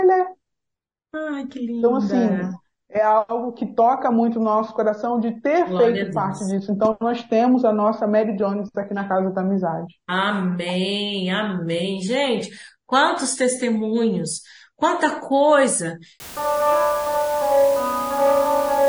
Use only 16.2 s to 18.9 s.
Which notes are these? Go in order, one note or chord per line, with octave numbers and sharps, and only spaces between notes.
D4
D4
E4
D4
C#4
B3
C#4
D4
C#4
D4
C#4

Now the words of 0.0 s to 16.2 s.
ler. Ai, que linda. Então, assim, é algo que toca muito o nosso coração de ter Glória feito parte disso. Então, nós temos a nossa Mary Jones aqui na Casa da Amizade. Amém, amém. Gente, quantos testemunhos, quanta coisa,